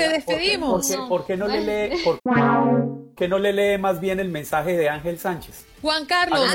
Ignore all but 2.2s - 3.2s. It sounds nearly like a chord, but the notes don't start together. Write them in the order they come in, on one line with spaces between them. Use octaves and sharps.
B3 A#3 C#3